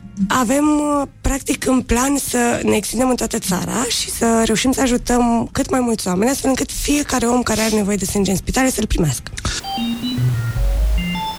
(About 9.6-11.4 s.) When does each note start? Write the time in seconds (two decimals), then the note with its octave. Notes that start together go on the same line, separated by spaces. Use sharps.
9.64 G5
9.78 A#3
10.03 B3
10.18 B2
10.34 A#2
10.56 F#1
10.77 G#1
10.98 F3
11.15 A5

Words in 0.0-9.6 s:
avem, uh, practic, în plan să ne extindem în toată țara și să reușim să ajutăm cât mai mulți oameni, astfel încât fiecare om care are nevoie de sânge în spitale să-l primească.